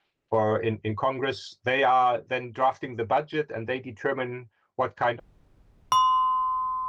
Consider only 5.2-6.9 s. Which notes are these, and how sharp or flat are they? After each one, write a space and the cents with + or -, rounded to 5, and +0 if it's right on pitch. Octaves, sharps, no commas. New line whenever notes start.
C6 -30 D#6 +0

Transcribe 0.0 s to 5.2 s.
or in in Congress, they are then drafting the budget and they determine what kind